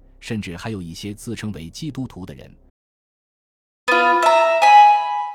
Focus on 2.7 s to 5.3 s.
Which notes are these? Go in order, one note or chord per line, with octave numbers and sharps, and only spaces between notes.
B3 F4
E5 A#5
G#5 B5